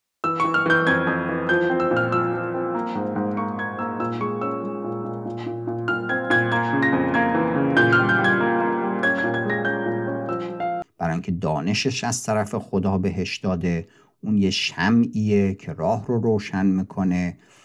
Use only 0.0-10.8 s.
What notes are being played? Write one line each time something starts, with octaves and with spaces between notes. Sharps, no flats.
E3 E6
E3 C#6
F6
E3 G6
F2 G#6
F2
E3
F3 G6
C4
E6
A#2
F6
F3 E6
F3
C4
A#3
G#2
G#2
A#3 C#6
A#3 G#6
A#3 E6
A#2 E6
G#3 C#6
C#4 E6
G#3
A#2
A#2
A#2
A#2
A#2
A#2 F6
C4 G#6
A#2 G#6
A#3 G#6
C#3
A#6
F2
A#3 G#6
E3
C#3
A#2 G6
F6
G3
G6
G3
G#6
A#3
A#3
G3
C#4 G#6
G#6
A#2
G#6
G#3 A#6
C#4 G6
A#2
C#4
F3 E6
F3
F5